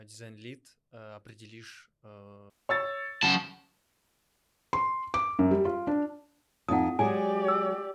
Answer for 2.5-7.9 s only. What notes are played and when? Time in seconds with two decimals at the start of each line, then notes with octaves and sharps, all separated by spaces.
2.69 C#5 E6 A6
3.23 C#3 F#3 F#5 A5
4.73 C6
5.14 D6
5.39 F#2
5.51 G3
5.65 F4
5.87 D4
6.68 F2 D#4 F#5 D#6
6.99 F#3 G#3 G4 G#4 D5 G#5
7.48 E6